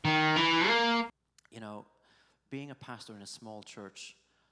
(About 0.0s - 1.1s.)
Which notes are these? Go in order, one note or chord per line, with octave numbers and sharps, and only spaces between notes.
D#3
E3
A#3